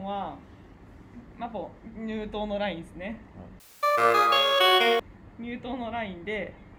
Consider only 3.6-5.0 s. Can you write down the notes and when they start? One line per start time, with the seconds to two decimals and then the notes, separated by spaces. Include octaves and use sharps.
3.83 D5
3.97 A#2
4.14 G#4
4.32 C#5
4.60 F#4
4.80 A#3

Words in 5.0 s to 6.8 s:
乳頭のラインで